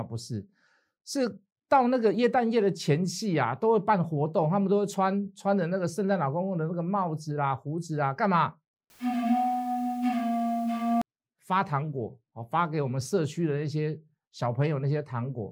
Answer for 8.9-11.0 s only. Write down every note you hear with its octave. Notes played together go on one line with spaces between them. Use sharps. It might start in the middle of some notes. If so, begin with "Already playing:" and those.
B3
A#3
B3
B3
A#3
A#3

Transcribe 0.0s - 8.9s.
不是，是。到那个耶诞夜的前夕啊，都会办活动，他们都会穿穿着那个圣诞老公公的那个帽子啦、胡子啊，干嘛？